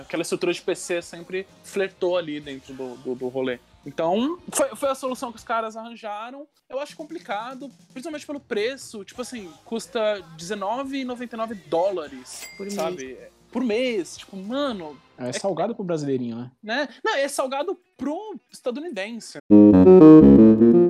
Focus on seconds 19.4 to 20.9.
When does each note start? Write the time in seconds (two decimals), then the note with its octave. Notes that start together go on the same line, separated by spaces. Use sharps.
19.51 G#2
19.72 F#2
19.85 F#3
20.01 D#3
20.22 C#2
20.38 A2
20.60 A#2
20.73 F3